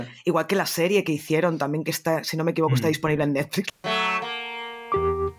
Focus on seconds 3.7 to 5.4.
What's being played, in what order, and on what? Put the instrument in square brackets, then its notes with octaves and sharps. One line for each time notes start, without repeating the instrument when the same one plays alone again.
[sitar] F#3 A3
A#3
[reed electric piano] E2 G4 D6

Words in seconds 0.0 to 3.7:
no sé. Igual que la serie que hicieron también, que está, si no me equivoco, está Mm. disponible en Netflix.